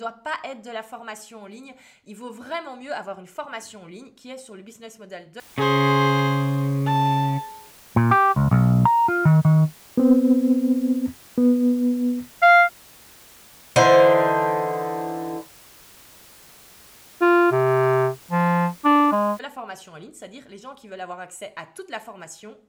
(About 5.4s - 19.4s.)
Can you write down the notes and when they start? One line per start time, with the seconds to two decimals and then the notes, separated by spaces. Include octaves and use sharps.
5.58 C#3 G#4 C5
6.86 A5
7.96 A#2
8.11 G4
8.36 C#2
8.51 B1
8.85 A#5
9.08 F4
9.25 D#3
9.45 D#3
9.97 B3 C4
11.38 B3
12.43 F5
13.76 D3 E3 D#4 C5
17.21 F4
17.52 C3
18.31 F3
18.85 D4
19.12 G#3